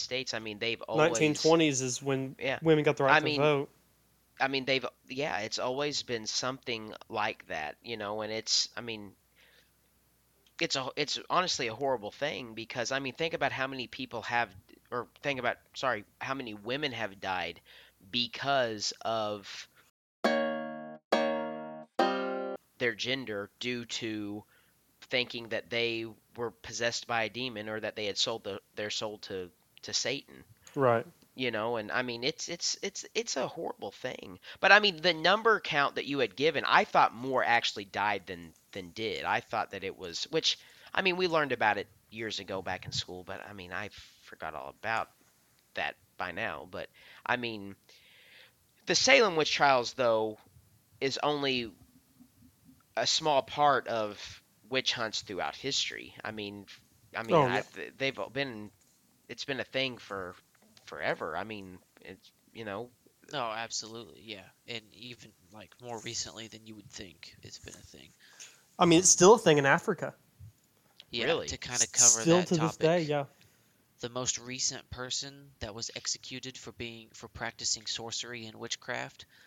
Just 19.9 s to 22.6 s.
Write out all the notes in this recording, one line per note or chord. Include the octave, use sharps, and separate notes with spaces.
D#3 A#3 C#5
D#3 A#3 C#5
G3 C4 F4 C5 D#5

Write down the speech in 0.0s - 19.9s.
States? I mean, they've always 1920s is when Yeah. women got the right I to mean, vote. I mean, they've yeah, it's always been something like that, you know, and it's I mean it's a it's honestly a horrible thing because I mean, think about how many people have or think about sorry, how many women have died because of